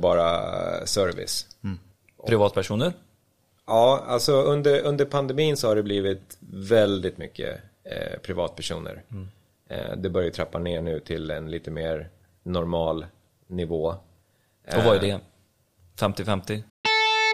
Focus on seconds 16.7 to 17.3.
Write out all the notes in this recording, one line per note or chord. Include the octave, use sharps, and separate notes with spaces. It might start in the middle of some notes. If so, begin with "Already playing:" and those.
A4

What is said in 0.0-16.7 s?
bara eh, service. Privatpersoner? Ja, alltså under, under pandemin så har det blivit väldigt mycket eh, privatpersoner. Eh, det börjar ju trappa ner nu till en lite mer normal nivå. Och vad är det? 50-50?